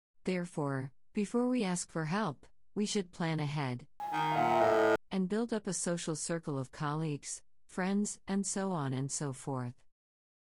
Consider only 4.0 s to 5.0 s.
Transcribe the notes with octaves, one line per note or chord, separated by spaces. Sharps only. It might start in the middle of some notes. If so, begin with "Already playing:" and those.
Already playing: G#5
D#3
F5
A#2 F#5
E5
A2 D#5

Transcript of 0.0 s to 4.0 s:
Therefore, before we ask for help, we should plan ahead